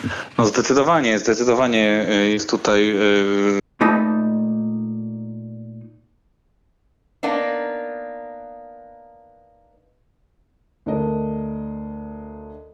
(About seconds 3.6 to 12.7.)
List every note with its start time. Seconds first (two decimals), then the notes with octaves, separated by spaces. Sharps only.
3.81 A#2 A3 D#4 B4 D#5 A5
7.23 A#3 B3 D4 D#4
10.86 D2 D4 A#4 D#5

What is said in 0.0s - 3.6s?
No zdecydowanie, zdecydowanie jest tutaj